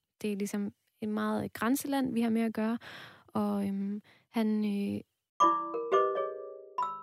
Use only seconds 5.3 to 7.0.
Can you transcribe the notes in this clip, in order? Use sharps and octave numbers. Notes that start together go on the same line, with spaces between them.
E4 C5 D5 B5 D6
A#4
G4 B4 C5 D#5 D6
G#4 C#5 D#5
B5 E6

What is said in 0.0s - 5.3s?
det er ligesom et meget øh, grænseland, vi har med at gøre. Og øhm, han, øh,